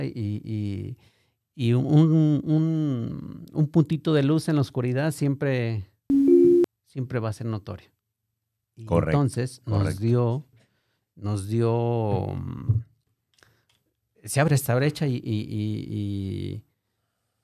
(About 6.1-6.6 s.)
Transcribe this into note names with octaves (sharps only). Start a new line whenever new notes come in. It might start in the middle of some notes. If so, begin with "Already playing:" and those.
Already playing: C#4
F4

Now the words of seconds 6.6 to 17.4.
siempre va a ser notorio. Y Correcto, entonces nos dio, nos dio, mm, se abre esta brecha y- y,